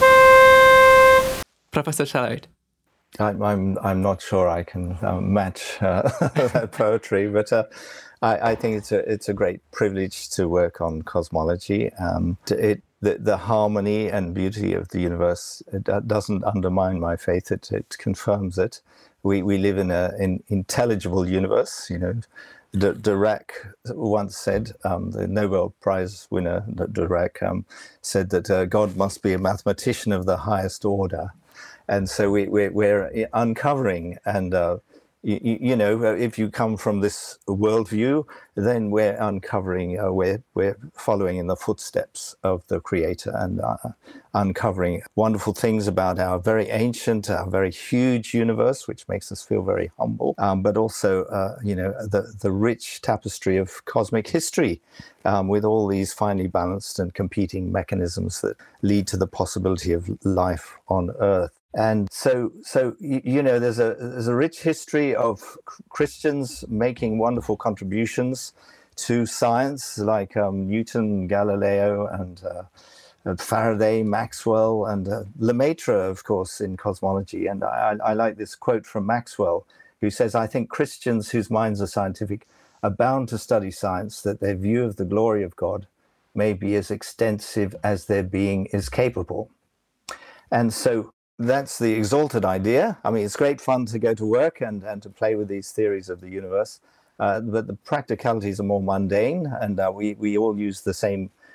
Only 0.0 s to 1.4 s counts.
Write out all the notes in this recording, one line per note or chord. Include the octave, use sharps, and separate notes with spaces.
C5